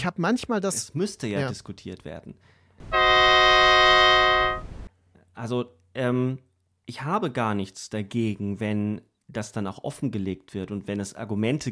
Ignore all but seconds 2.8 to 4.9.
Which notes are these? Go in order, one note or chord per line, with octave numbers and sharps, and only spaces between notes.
F#4 C5 D#5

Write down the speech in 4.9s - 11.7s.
Also ähm, ich habe gar nichts dagegen, wenn das dann auch offengelegt wird und wenn es Argumente